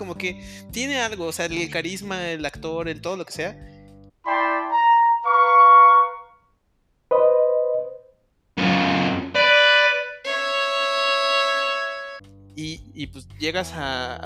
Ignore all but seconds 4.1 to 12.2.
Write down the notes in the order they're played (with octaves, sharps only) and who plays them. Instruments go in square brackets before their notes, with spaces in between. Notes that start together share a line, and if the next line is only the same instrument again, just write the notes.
[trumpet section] E4 D5 G5 A5 B5 C6
A#5
B4 F5 A#5 C#6
[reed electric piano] B4 C5 D#5
[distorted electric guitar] F#2 F4
[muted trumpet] B4 [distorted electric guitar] D5
[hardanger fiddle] C#5 E5